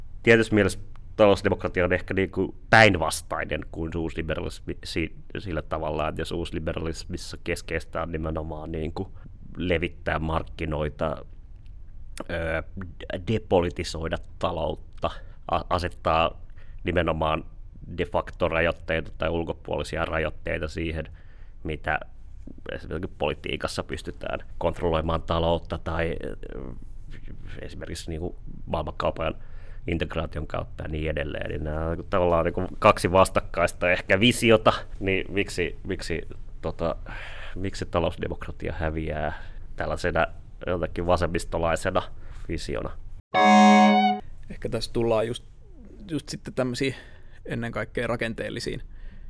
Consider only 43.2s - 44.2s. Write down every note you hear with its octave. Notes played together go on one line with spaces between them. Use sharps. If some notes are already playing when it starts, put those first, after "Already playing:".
G#3 D#4 C#5 F#5 C6